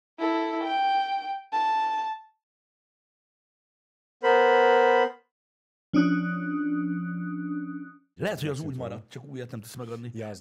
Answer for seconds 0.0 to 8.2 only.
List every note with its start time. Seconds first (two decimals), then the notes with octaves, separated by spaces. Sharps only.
0.19 E4 A4
0.64 G5
1.53 A5
4.23 B3 A#4 C5 B5
5.93 F3 C#4 D4 D#6 F#6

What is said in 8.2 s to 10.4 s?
Lehet, hogy az úgy maradt, csak újat nem tudsz megadni. Ja, az.